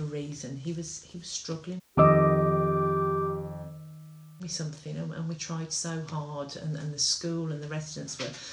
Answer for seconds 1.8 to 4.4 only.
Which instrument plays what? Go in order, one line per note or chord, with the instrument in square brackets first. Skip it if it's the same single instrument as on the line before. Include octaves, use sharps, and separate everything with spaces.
[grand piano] F2 D6 E6 [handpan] D#3 D#5 [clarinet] G4